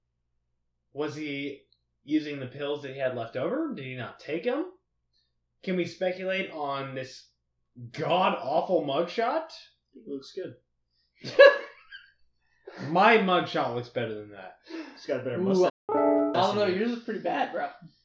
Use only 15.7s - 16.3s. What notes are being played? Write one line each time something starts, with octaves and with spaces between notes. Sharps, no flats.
D4 G#4 A4 E5